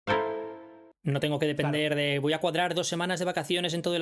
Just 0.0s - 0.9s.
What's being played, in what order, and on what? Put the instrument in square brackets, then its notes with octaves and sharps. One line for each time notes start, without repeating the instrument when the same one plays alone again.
[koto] E4 A4 A#4 C5 F5